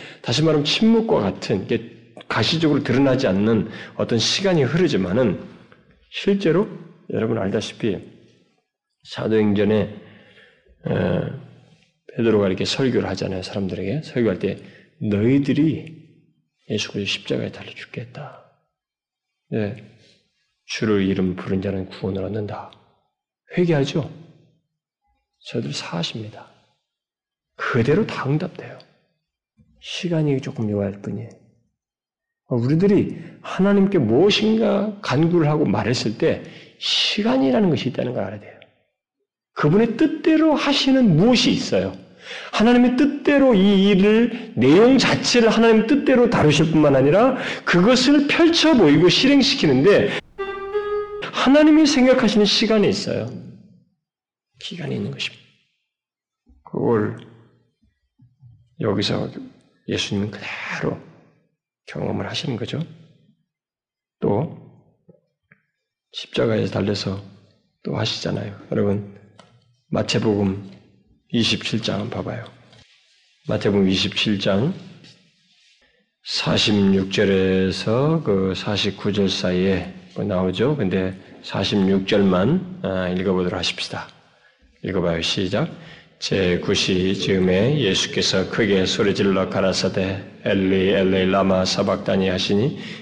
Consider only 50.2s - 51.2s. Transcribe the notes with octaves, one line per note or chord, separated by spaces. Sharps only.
G4
G#4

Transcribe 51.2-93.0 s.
하나님이 생각하시는 시간이 있어요. 기간이 있는 것입니다. 그걸 여기서 예수님은 그대로 경험을 하시는 거죠. 또 십자가에 달려서 또 하시잖아요. 여러분 마태복음 27장 봐봐요. 마태복음 27장 46절에서 그 49절 사이에 뭐 나오죠. 근데 46절만 아, 읽어보도록 하십시다. 읽어봐요. 시작. 제9시 즈음에 예수께서 크게 소리질러 가라사대 엘리 엘리 라마 사박다니 하시니